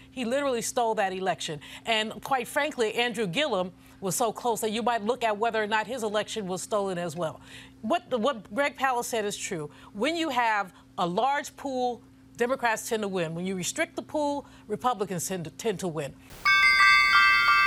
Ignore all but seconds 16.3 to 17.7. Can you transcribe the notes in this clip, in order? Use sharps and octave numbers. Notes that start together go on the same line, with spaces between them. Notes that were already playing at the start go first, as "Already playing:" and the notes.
D6 G6 C#7
C7
D6 G6 B6
D6 F6
D6 F6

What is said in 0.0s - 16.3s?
He literally stole that election. And quite frankly, Andrew Gillum was so close that you might look at whether or not his election was stolen as well. What, what Greg Palast said is true. When you have a large pool Democrats tend to win. When you restrict the pool, Republicans tend to, tend to win.